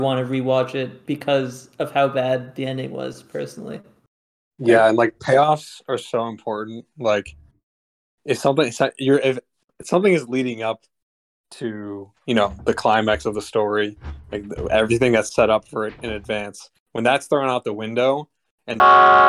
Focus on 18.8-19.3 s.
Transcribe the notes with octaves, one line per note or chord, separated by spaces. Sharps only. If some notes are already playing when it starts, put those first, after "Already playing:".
Already playing: G#3 C#4 F#4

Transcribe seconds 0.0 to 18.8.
want to rewatch it because of how bad the ending was personally. Yeah, and like payoffs are so important. Like if something if you're if something is leading up to you know the climax of the story, like everything that's set up for it in advance, when that's thrown out the window and